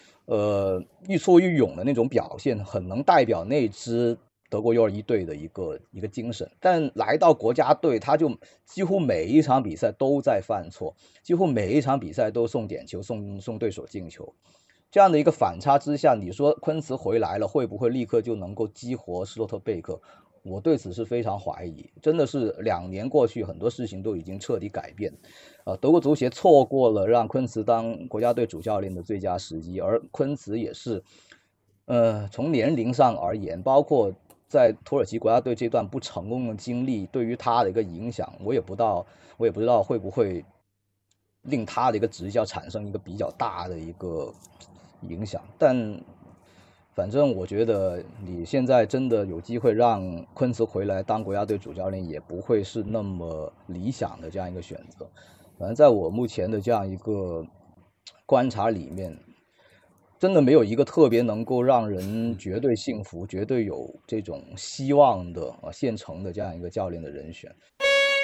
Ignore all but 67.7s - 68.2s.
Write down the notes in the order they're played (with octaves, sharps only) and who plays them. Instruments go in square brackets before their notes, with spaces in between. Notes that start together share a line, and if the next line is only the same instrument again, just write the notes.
[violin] C#5